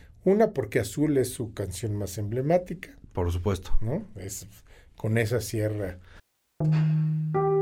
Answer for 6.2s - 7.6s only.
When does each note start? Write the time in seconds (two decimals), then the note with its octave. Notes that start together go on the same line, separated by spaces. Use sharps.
6.60 D#3
7.34 G4